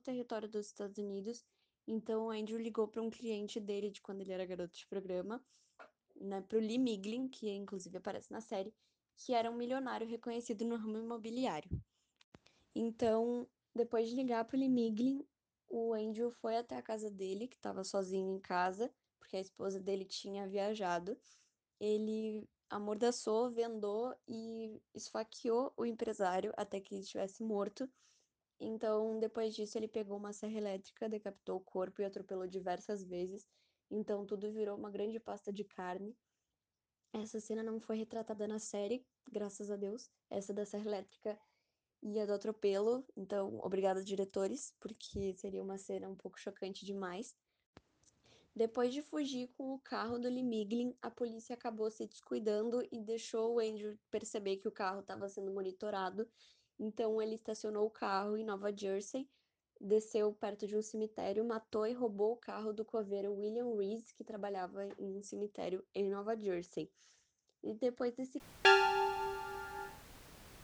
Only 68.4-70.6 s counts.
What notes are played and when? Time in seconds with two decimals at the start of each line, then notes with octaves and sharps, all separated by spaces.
68.65 G4 G#5 A5 F6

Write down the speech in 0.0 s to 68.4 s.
território dos Estados Unidos, então o Andrew ligou para um cliente dele de quando ele era garoto de programa, né, para o Lee Miglin, que inclusive aparece na série, que era um milionário reconhecido no ramo imobiliário. Então, depois de ligar para o Lee Miglin, o Andrew foi até a casa dele, que estava sozinho em casa, porque a esposa dele tinha viajado. Ele amordaçou, vendou e esfaqueou o empresário até que ele estivesse morto. Então, depois disso, ele pegou uma serra elétrica, decapitou o corpo e atropelou diversas vezes. Então, tudo virou uma grande pasta de carne. Essa cena não foi retratada na série, graças a Deus. Essa da serra elétrica e a do atropelo. Então, obrigada, diretores, porque seria uma cena um pouco chocante demais. Depois de fugir com o carro do Lee Miglin, a polícia acabou se descuidando e deixou o Andrew perceber que o carro estava sendo monitorado. Então ele estacionou o carro em Nova Jersey, desceu perto de um cemitério, matou e roubou o carro do coveiro William Reese, que trabalhava em um cemitério em Nova Jersey. E depois desse